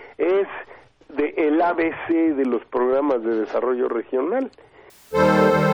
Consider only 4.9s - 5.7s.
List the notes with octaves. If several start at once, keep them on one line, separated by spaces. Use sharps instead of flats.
D#2 D#3 G3 A4 C5
D#3 G3